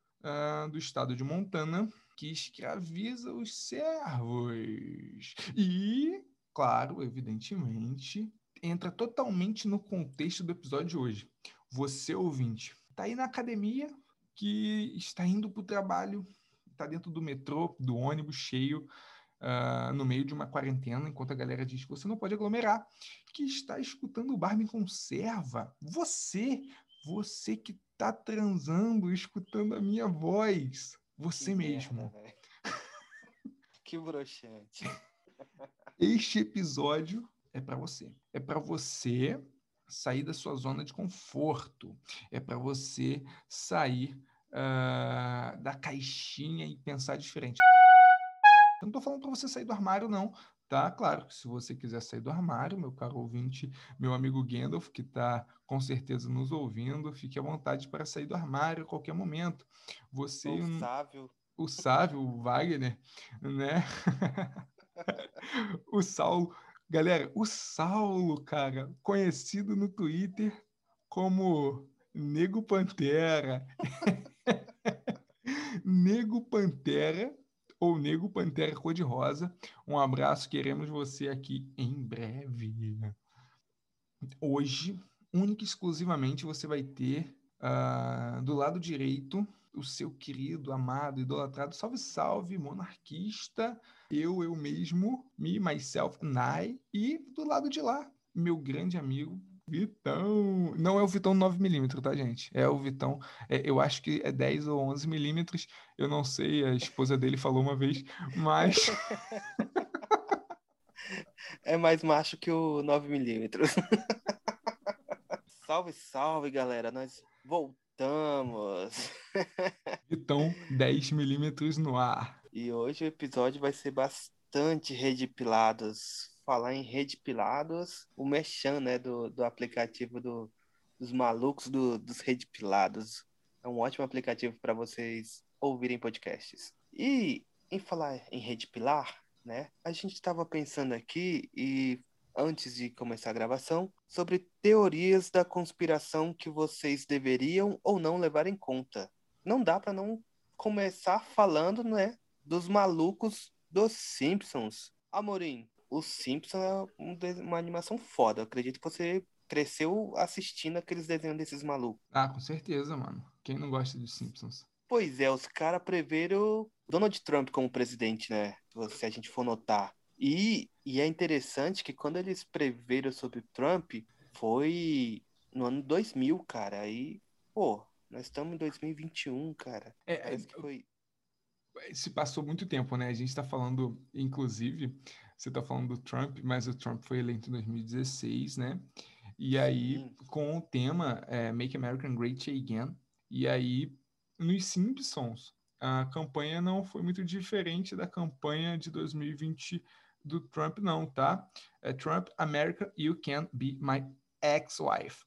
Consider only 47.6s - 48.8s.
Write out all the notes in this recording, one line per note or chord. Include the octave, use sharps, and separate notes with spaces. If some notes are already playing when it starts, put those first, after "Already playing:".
Already playing: F#5
G#5